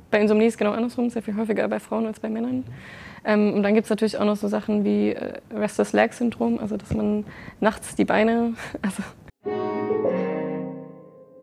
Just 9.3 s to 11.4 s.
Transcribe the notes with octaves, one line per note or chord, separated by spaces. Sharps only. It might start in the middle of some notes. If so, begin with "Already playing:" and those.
A2 G#3 D#4 F#4 G#4
G#4
A4
D#3 F#3 C4 C5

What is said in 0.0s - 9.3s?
Bei Insomnie ist genau andersrum, sehr viel häufiger bei Frauen als bei Männern. Ähm, und dann gibt es natürlich auch noch so Sachen wie äh, Restless Leg Syndrom, also dass man nachts die Beine also,